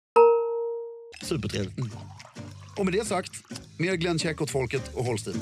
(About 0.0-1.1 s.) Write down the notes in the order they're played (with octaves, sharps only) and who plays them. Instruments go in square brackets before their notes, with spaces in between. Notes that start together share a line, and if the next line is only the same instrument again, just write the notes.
[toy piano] A#4 A5 A#5